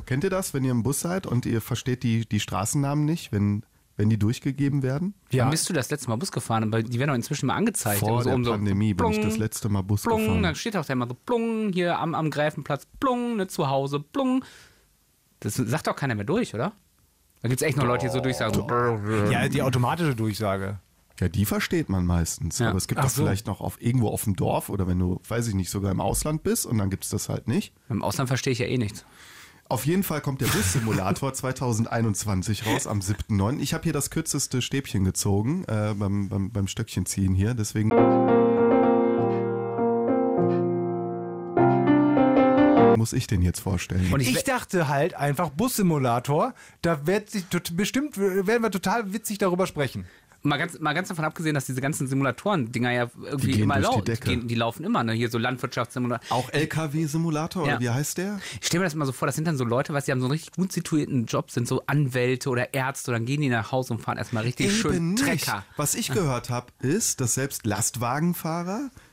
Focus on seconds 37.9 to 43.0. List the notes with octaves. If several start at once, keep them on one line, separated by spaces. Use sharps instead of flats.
A#3
A#2 G3 C4
A#3
A#3
C4
A#3
A#2 G3
A#3
C4
A#2 F3
C3 G3 F4
D4
C4
C4
D4
A#2 G3 A#3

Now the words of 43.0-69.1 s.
muss ich den jetzt vorstellen. Und ich, Ich dachte halt einfach Bussimulator, da wird sich bestimmt werden wir total witzig darüber sprechen. Mal, ganz, mal ganz davon abgesehen, dass diese ganzen Simulatoren-Dinger ja irgendwie Die immer durch die gehen, die laufen immer, ne? Hier so Landwirtschaftssimulatoren. Auch LKW-Simulator, Ja. oder wie heißt der? Ich stelle mir das immer so vor, das sind dann so Leute, was die haben so einen richtig gut situierten Job, sind so Anwälte oder Ärzte, und dann gehen die nach Hause und fahren erstmal richtig schön nicht. Trecker. Was ich gehört habe, ist, dass selbst Lastwagenfahrer